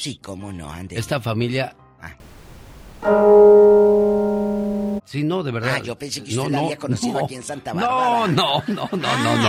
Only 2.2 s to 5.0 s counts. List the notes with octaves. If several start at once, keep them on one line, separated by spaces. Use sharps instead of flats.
G3 G#3 A#4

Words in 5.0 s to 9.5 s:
Sí, no, de verdad. Ah, yo pensé que usted la había conocido aquí en Santa Bárbara. No, no, no, no, no, no.